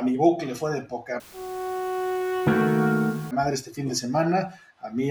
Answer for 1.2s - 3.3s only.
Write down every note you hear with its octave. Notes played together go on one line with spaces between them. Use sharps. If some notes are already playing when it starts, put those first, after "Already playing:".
F#4
D#3 A3 A#3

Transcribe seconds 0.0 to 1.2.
mi book le fue de poca